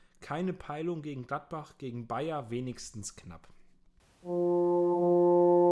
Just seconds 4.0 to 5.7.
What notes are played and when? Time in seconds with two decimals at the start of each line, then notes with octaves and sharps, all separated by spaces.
4.25 F3
4.96 F3